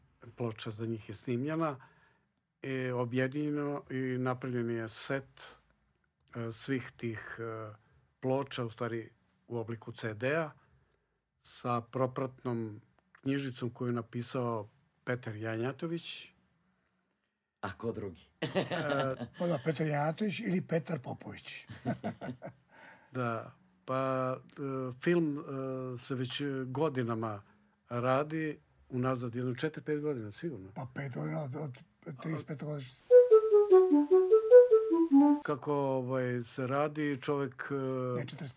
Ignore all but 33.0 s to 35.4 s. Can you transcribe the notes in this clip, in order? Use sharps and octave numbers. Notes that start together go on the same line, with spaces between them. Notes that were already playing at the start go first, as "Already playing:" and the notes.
B4
A4
G#4
F#4
D4
F#4
A4
B4
A4
E4
C#4
D4